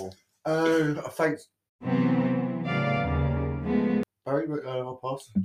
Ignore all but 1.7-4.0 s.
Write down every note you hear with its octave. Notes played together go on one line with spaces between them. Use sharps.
C3 E3 F#3 B3 C4
E3
A2 C#3 F#3 B3 D5 F5
D#2 C#3
F3 G#3 A3 B3